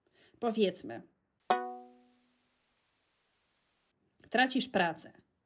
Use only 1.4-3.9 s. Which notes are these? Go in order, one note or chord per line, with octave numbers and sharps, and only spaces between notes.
B3 F#4